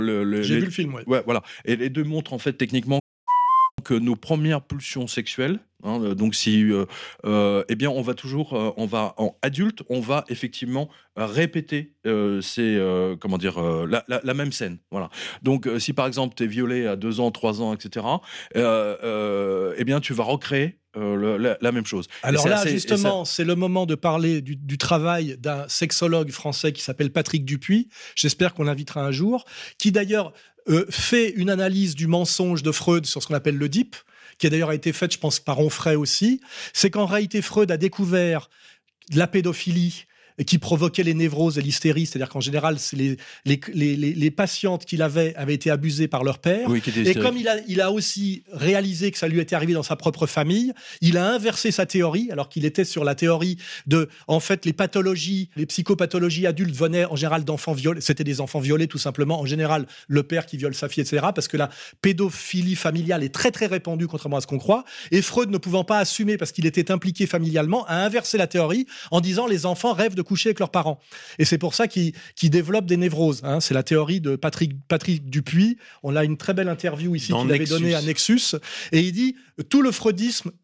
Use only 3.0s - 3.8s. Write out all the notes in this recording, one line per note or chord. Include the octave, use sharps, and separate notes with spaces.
B5
C6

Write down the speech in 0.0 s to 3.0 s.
le, j'ai vu le film, ouais. ouais. voilà. Et les deux montrent en fait techniquement